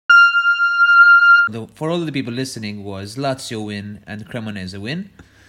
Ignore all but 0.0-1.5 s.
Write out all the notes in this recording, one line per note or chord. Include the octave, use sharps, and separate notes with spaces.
F6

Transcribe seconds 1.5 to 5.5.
the for all the people listening, was Lazio win and Cremonese win,